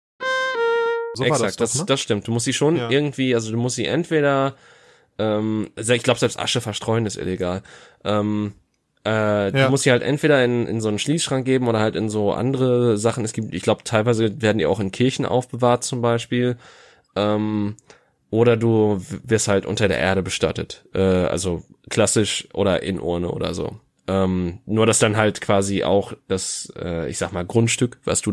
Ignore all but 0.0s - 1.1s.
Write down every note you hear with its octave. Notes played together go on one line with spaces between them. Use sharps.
C5
A#4